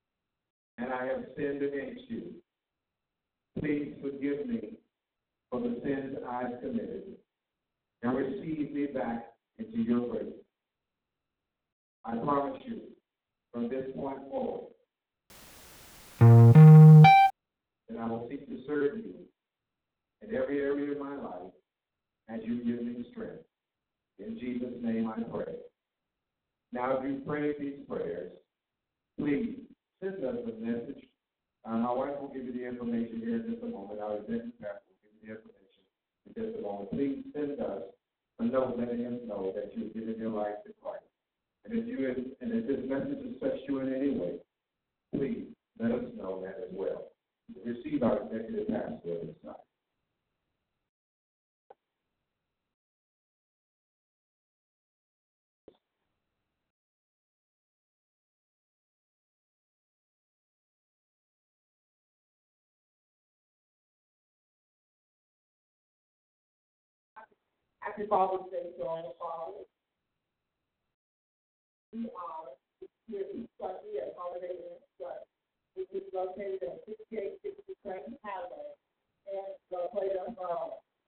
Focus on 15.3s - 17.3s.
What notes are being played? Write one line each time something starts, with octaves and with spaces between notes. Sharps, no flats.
A#2
D#3
G5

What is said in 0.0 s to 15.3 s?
and I have sinned against you. Please forgive me for the sins I've committed and receive me back into your grace. I promise you, from this point forward,